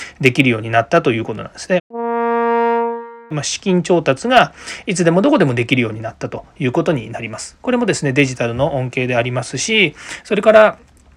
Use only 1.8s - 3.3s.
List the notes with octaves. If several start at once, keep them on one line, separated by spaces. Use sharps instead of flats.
A#3